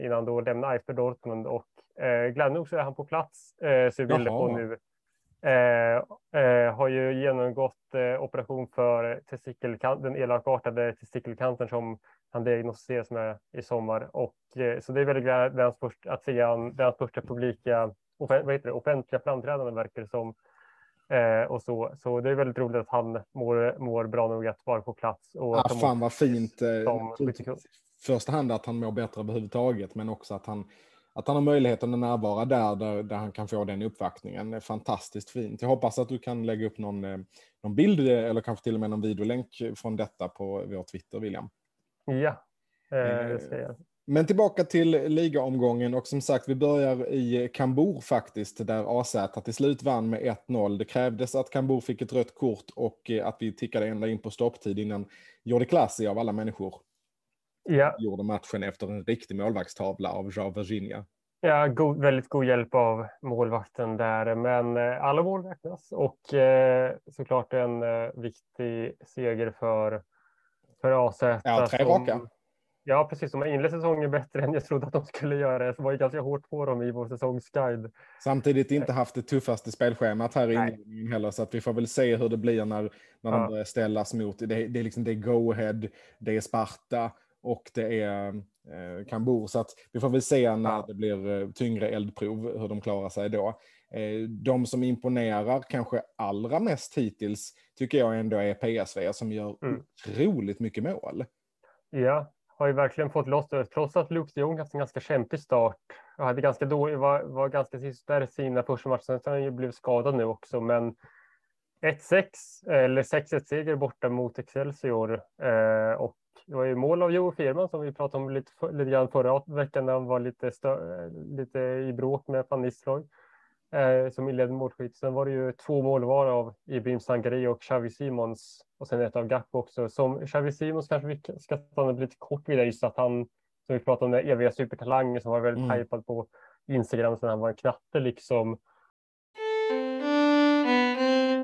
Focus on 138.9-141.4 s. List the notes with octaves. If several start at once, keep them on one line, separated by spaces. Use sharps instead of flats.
A4
C4
D4
B3
C4